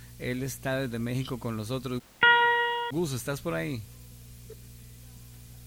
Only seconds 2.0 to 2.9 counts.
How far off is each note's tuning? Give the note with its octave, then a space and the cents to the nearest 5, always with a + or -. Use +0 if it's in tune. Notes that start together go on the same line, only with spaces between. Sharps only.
A#4 +35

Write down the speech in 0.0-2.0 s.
Él está desde México con nosotros.